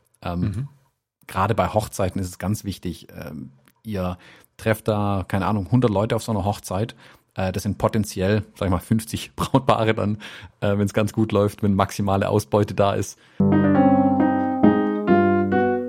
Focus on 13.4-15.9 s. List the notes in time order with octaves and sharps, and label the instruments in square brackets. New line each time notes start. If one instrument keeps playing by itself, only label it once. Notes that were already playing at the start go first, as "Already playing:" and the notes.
Already playing: [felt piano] G2 D3
[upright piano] D#4
D4
[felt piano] C4 [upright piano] C#4
[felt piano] C4 [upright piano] D#4
[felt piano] G#3 [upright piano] D#4
[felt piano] G2 [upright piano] F4
[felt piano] B3 [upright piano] F#4